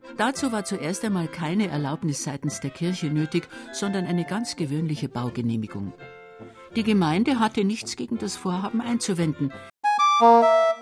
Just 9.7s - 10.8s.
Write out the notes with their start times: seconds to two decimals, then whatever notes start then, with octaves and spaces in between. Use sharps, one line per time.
9.84 G#5
9.99 D6
10.21 A#3
10.42 E5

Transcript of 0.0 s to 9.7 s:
Dazu war zuerst einmal keine Erlaubnis seitens der Kirche nötig, sondern eine ganz gewöhnliche Baugenehmigung. Die Gemeinde hatte nichts gegen das Vorhaben einzuwenden.